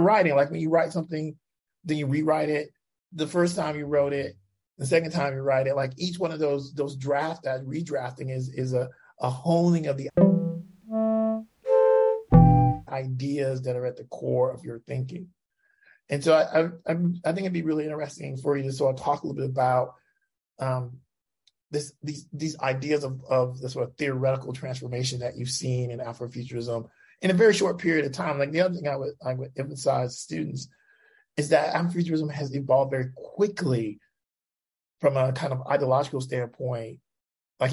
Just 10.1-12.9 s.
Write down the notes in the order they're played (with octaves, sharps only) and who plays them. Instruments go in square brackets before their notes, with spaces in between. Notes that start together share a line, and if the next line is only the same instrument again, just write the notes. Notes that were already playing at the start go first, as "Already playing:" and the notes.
[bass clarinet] E3 [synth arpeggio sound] F3 G3
[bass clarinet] A3
[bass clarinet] A4 [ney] C5
[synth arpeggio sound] G1 E3 [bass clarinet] G2 [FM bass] B2 [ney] G5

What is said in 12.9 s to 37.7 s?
ideas that are at the core of your thinking. And so I I, I think it'd be really interesting for you to sort of talk a little bit about um, this these these ideas of of the sort of theoretical transformation that you've seen in Afrofuturism in a very short period of time. Like the other thing I would I would emphasize students is that Afrofuturism has evolved very quickly from a kind of ideological standpoint. Like